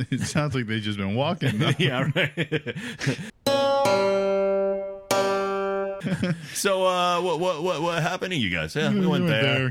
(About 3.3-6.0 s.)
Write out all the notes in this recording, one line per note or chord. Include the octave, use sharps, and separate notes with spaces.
C#4
G3
G3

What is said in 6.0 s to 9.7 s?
so, uh, what, what, what, what happened to you guys? Yeah, we went there.